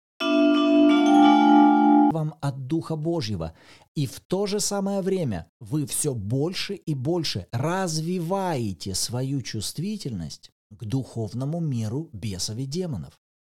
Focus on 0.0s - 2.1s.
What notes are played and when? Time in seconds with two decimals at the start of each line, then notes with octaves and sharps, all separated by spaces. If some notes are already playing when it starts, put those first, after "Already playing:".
0.20 B3 D4 F4 E5
0.54 B3 D4 F4 E5
0.89 A3 D4 F4 F5
0.97 F#5
1.06 G5
1.14 G#5
1.23 A3 D4 F4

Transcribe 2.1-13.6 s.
вам от Духа Божьего. И в то же самое время вы все больше и больше развиваете свою чувствительность к духовному миру бесов и демонов.